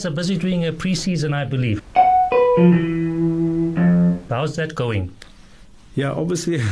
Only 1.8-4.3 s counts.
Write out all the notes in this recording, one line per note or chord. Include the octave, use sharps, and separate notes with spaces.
F#5
B4
F3
E3
F2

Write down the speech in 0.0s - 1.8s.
are busy doing a pre-season, I believe.